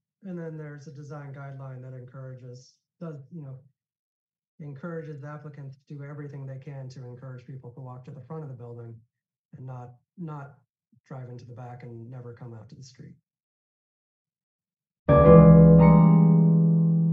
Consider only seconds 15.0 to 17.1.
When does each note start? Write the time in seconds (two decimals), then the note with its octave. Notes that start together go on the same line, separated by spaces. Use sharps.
15.08 D#1 C#2 A#3 D5 G#6
15.24 E3 G#3 F4 B4
15.78 G3 G#3 A#5 C6 C#7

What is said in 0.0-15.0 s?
And then there's a design guideline that encourages, does, you know, encourages the applicant to do everything they can to encourage people to walk to the front of the building and not, not drive into the back and never come out to the street.